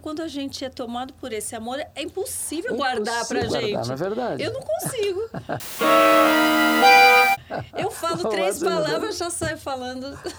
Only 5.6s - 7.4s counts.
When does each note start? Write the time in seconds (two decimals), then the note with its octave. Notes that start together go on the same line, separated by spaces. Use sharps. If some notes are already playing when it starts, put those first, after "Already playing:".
5.81 A#3 D#4 C#5 E5
6.26 F5 B5
6.82 B3 G5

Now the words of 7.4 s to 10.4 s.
Eu falo três palavras, já saio falando.